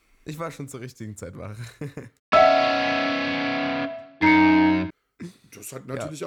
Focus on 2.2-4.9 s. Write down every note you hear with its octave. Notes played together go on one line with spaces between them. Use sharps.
B3 C#4 D#5 E5 F#5 E6
F#2 D#4 C7 C#7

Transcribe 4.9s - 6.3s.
das hat natürlich ja.